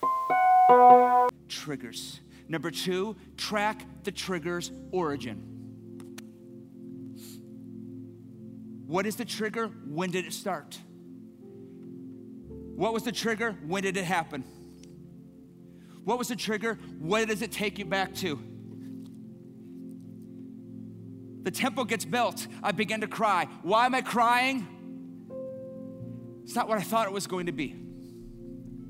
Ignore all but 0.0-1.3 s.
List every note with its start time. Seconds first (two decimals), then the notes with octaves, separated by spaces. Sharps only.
0.03 C6
0.30 F#5
0.69 B3
0.90 B3